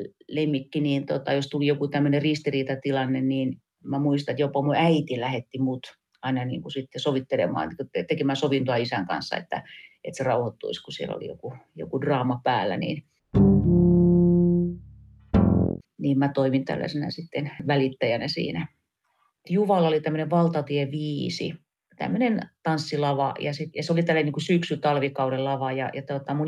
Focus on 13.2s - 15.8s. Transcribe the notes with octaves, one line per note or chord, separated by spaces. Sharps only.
C#2 G#2 D3 G3
F3
F1 F2 A2 G3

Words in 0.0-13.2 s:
lemmikki, niin tota, jos tuli joku tämmöinen ristiriitatilanne, niin mä muistan, että jopa mun äiti lähetti mut aina niin kuin sitten sovittelemaan, tekemään sovintoa isän kanssa, että, että se rauhoittuisi, kun siellä oli joku, joku draama päällä, niin,